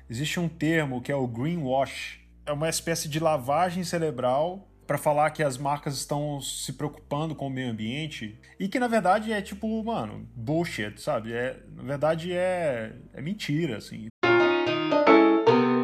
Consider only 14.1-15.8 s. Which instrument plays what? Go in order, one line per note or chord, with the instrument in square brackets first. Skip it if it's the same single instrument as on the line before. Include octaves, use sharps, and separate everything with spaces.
[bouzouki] A#2 C#5 [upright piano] F4
[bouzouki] C#4 D#4
D#3 D#4
[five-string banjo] D4 [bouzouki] D#5
[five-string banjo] G#3 C#4 E4 [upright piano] A4
[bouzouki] C3 B3 C4 [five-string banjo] A#4